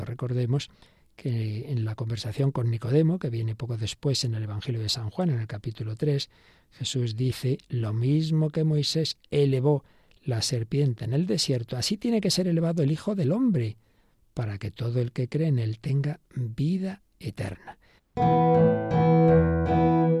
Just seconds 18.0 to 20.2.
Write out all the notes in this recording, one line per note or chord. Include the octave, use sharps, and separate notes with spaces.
E3 B3
A2
E3 B3
E2
E3 B3 E4